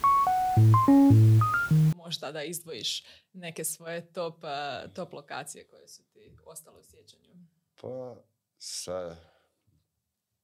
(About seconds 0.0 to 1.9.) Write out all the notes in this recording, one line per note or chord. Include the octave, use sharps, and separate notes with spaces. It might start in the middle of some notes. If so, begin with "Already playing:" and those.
C#6
F#5
A2
C6
C#4
A2
D#6
F6
D#3